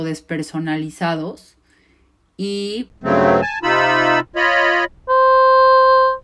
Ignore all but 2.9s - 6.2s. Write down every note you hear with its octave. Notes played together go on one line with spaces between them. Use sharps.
G2 C#3 F#3 A3 C4
G#5 A5
C3 D#4 F4 B5 E6
F4 C#5 D#5 B5
C5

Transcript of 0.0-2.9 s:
despersonalizados y